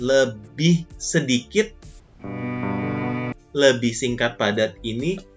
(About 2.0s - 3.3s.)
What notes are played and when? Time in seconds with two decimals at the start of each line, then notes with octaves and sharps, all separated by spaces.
2.24 G2 B2
2.43 B3
2.63 G2
2.83 D3
3.03 B3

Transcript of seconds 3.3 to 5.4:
lebih singkat padat ini